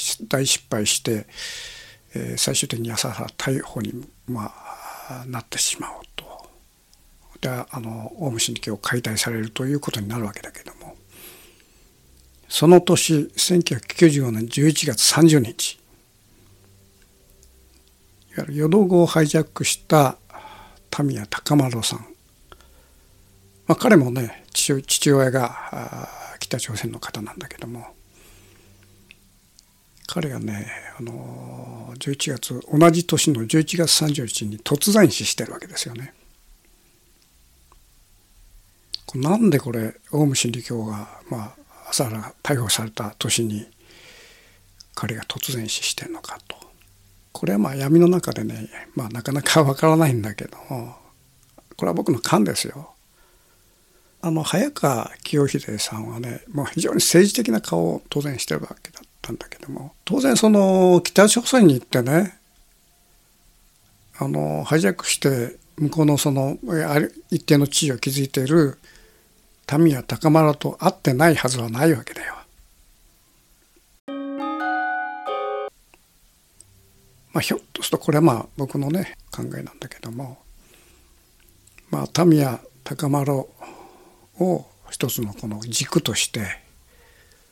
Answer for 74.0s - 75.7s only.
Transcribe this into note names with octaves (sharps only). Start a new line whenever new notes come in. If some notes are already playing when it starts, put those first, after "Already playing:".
C#4 C#5
D#4 G#5 D#6
F#5 G#5 F#6
G#4 C5 C#5 G5 D#6